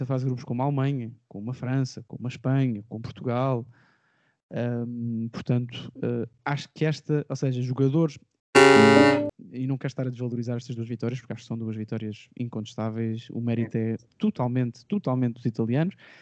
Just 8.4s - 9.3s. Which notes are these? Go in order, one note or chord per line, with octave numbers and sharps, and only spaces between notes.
C#3 G4
A2
D4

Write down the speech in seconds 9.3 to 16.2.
e não quero estar a desvalorizar estas duas vitórias, porque acho que são duas vitórias incontestáveis, o mérito é totalmente, totalmente dos italianos,